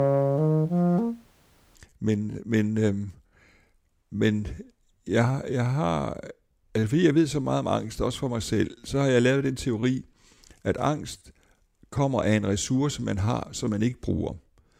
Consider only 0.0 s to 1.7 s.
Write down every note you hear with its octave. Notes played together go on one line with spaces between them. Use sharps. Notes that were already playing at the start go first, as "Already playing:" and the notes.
Already playing: C#3
D#3
F3
A#3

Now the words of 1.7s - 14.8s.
men, men, øhm, men jeg, jeg har, altså fordi jeg ved så meget om angst, også for mig selv, så har jeg lavet den teori, at angst kommer af en ressource, man har, som man ikke bruger.